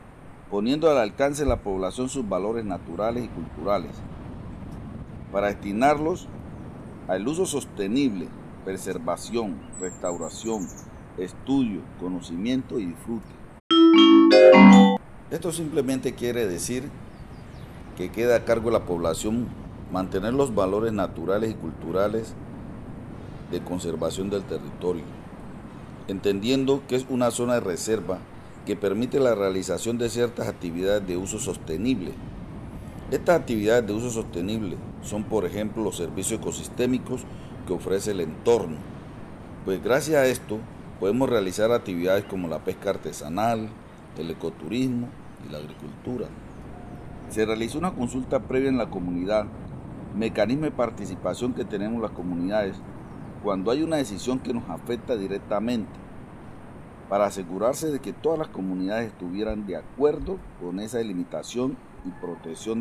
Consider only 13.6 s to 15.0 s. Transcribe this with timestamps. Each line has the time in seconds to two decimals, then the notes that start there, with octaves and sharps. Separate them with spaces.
13.71 E4
13.94 A3 C#4 E4
14.31 F#4 G#4 C5 D#5 F#5
14.52 G3 A#3 B3 C#4
14.69 B4 F#5 G5 A5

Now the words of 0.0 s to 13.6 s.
poniendo al alcance de la población sus valores naturales y culturales, para destinarlos al uso sostenible, preservación, restauración, estudio, conocimiento y disfrute.